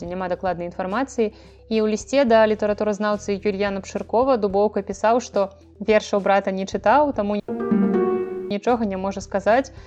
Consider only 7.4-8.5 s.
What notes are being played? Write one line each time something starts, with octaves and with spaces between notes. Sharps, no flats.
A#3
G4
G3
A#3
F#4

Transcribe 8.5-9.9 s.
нічога не можа сказаць